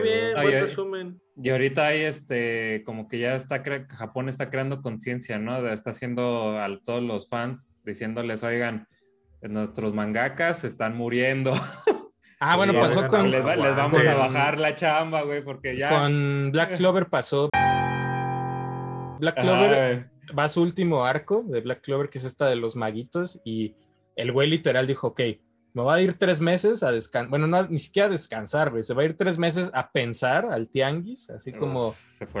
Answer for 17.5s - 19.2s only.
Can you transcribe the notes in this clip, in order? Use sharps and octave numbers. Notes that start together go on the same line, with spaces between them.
F1 G5 G#5 G6 A#6 D7